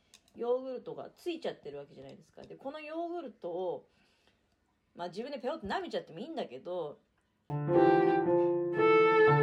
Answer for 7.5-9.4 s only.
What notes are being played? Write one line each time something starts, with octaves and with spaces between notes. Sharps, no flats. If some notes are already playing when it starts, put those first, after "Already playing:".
Already playing: D3
F3
E3 G4
F3
E3 A4
D3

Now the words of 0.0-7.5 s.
ヨーグルトがついちゃってるわけじゃないですか。でこのヨーグルトをまあ自分でペロッと舐めちゃってもいいんだけど